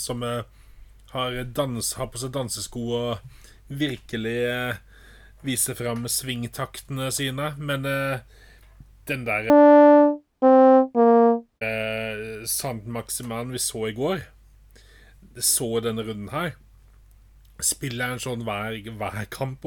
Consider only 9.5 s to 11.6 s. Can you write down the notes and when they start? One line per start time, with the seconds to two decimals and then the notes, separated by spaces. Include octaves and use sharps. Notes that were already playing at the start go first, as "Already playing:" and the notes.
Already playing: D4
10.43 C4
10.96 A#3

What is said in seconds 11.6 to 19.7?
eh, Saint Maximan vi så i går, så denne runden her Spiller en sånn hver, hver kamp